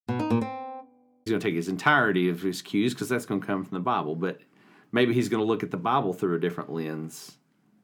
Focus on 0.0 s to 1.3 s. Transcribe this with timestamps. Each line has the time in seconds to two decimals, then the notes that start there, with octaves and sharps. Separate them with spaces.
0.08 B2
0.19 D#4
0.30 A#2
0.41 C4